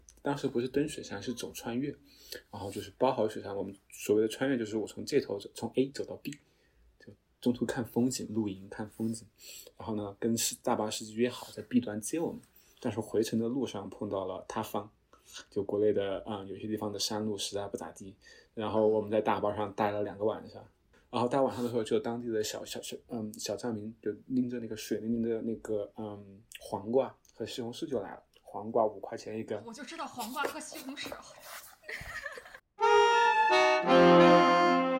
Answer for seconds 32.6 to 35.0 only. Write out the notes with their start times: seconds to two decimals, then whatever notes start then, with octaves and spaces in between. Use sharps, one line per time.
32.82 G#4 A#4
33.15 A5
33.51 D#4 F#4
33.85 F3 C4 D#4 F4 G4
34.19 F4
34.66 C4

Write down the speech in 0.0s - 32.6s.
当时不是登雪山，是走穿越，然后就是包好雪山。我们所谓的穿越，就是我从这头走，从 A 走到 B，就中途看风景、露营、看风景。然后呢，跟大巴司机约好在 B 端接我们，但是回程的路上碰到了塌方，就国内的啊、有些地方的山路实在不咋地。然后我们在大巴上待了两个晚上，然后待晚上的时候，就当地的小小小嗯小藏民就拎着那个水灵灵的那个嗯黄瓜和西红柿就来了，黄瓜五块钱一根。我就知道黄瓜和西红柿。